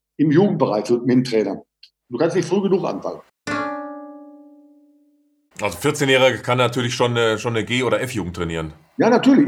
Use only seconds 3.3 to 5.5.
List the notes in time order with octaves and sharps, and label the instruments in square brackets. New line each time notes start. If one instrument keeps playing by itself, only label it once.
[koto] C#4 D4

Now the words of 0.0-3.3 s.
im Jugendbereich mit dem Trainer. Du kannst nicht früh genug anfangen.